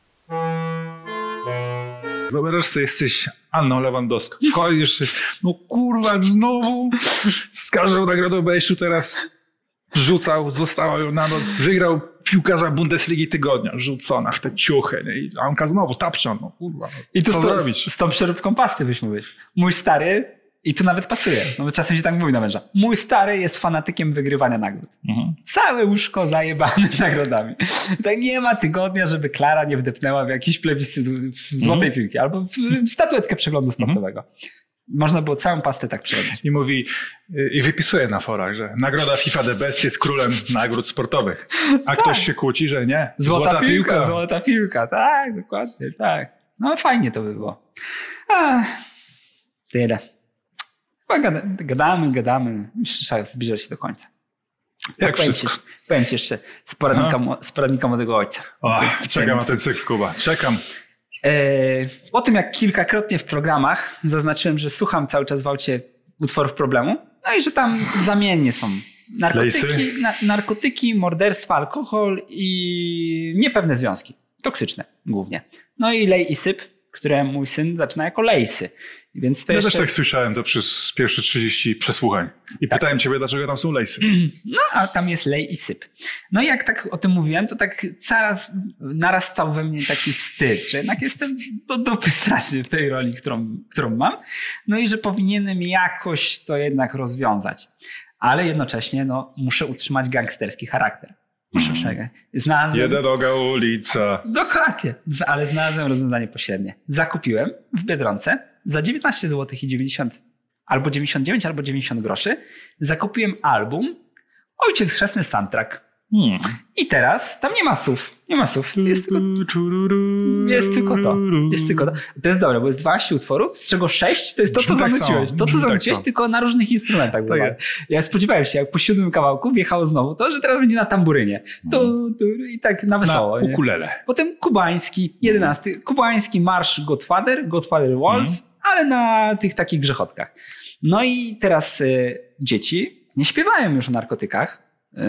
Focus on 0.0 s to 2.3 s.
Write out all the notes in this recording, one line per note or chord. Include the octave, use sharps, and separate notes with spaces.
E3
A3 F4
B2
A3 C#4 A#4